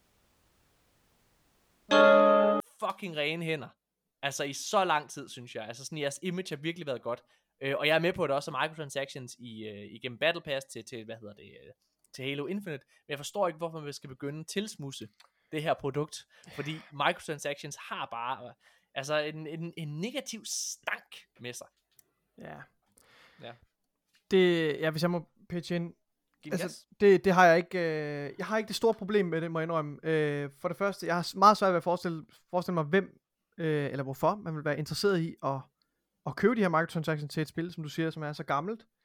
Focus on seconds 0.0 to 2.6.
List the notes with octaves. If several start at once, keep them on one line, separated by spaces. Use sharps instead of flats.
G#3 D4 G#4 A4 C#5 C#6 F6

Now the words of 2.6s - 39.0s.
fucking rene hænder. Altså i så lang tid, synes jeg. Altså sådan, jeres image har virkelig været godt. Øh, og jeg er med på, at der også er microtransactions i, øh, igennem Battle Pass til, til, hvad hedder det, øh, til Halo Infinite. Men jeg forstår ikke, hvorfor man skal begynde at tilsmuse det her produkt. Fordi microtransactions har bare altså en, en, en negativ stank med sig. Ja. Ja. Det, ja, hvis jeg må pitche ind. Altså, det, det har jeg ikke, øh, jeg har ikke det store problem med det, må jeg indrømme. Øh, for det første, jeg har meget svært ved at forestille, forestille mig, hvem, øh, eller hvorfor man vil være interesseret i at, at købe de her microtransactions til et spil, som du siger, som er så gammelt.